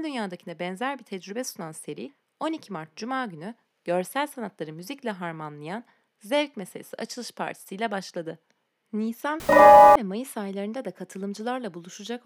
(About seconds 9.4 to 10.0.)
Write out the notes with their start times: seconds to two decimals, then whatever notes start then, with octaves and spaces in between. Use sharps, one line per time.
9.49 D#5
9.52 B4
9.56 D5
9.59 G#4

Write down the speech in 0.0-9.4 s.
dünyadakine benzer bir tecrübe sunan seri 12 Mart Cuma günü görsel sanatları müzikle harmanlayan Zevk Meselesi açılış partisiyle başladı. Nisan